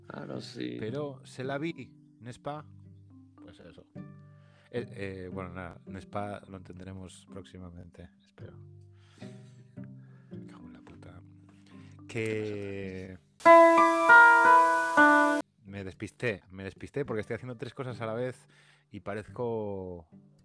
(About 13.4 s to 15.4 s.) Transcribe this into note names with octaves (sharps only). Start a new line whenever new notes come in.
E4
D6
A#4
B4
D4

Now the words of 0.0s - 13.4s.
Claro, sí. Pero se la vi en Spa, pues eso. Eh, eh, bueno, nada, en Spa lo entenderemos próximamente, espero. Me cago en la puta. Que